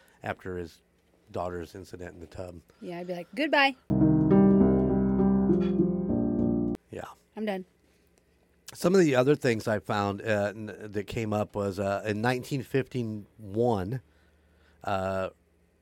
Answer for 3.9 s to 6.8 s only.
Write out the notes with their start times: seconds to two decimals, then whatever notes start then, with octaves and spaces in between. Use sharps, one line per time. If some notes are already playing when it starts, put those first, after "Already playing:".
Already playing: C2 C3 D#3
4.01 D#3
4.31 G3
4.60 C2
4.89 G3
5.19 G3
5.49 F3
5.79 F3
6.09 A#1
6.38 A#1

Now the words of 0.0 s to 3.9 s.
after his daughter's incident in the tub. Yeah, I'd be like, goodbye.